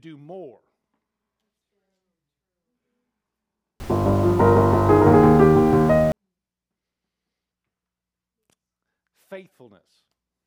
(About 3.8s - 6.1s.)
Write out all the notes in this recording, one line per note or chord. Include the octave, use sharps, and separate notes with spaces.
G1
G2
F3
G1 A#4
G1
G1
D#3 G#4
A#4
D#2
G#4
D#2
D#3 G4
D#2
D#2
D#5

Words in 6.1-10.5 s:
Faithfulness